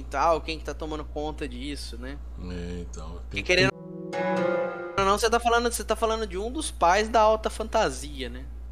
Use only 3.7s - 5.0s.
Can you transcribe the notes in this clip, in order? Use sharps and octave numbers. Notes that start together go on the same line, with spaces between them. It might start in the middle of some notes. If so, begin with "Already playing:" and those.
Already playing: E3 F#3
E3 F#3
F3 G3